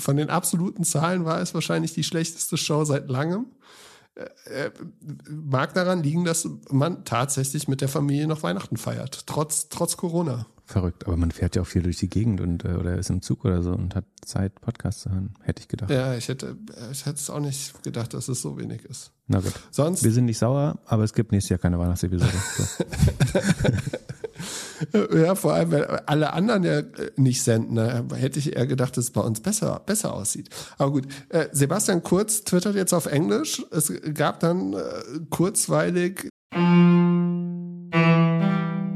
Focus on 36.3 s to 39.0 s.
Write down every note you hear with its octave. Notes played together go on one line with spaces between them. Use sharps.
F3
E3
G3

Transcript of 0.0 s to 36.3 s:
von den absoluten Zahlen war es wahrscheinlich die schlechteste Show seit langem. Äh, äh, mag daran liegen, dass man tatsächlich mit der Familie noch Weihnachten feiert, trotz, trotz Corona. Verrückt, aber man fährt ja auch viel durch die Gegend und äh, oder ist im Zug oder so und hat Zeit, Podcasts zu hören. Hätte ich gedacht. Ja, ich hätte, ich hätte es auch nicht gedacht, dass es so wenig ist. Na gut. Sonst. Wir sind nicht sauer, aber es gibt nächstes Jahr keine Weihnachtsepisode. So. ja, vor allem, weil alle anderen ja äh, nicht senden. Da hätte ich eher gedacht, dass es bei uns besser, besser aussieht. Aber gut, äh, Sebastian Kurz twittert jetzt auf Englisch. Es gab dann kurzweilig